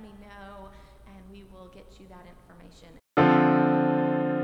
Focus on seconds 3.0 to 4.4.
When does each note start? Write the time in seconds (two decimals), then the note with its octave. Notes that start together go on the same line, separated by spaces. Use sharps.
3.17 D3 F3 C4 F4 A4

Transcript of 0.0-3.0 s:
me know and we will get you that information